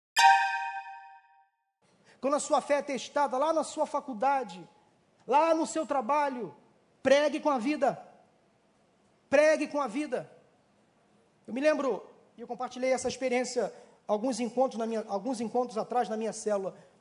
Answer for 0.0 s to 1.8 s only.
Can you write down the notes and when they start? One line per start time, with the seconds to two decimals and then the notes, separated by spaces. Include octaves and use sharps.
0.17 G5 A#5 G6 A6 D#7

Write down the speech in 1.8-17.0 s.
quando a sua fé é testada, lá na sua faculdade, lá no seu trabalho, pregue com a vida. Pregue com a vida. Eu me lembro, e eu compartilhei essa experiência alguns encontros, na minha, alguns encontros atrás na minha célula.